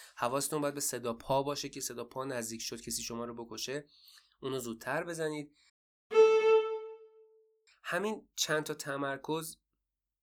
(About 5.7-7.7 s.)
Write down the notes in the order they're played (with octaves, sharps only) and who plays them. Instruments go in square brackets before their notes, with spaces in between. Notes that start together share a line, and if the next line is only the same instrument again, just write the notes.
[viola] A4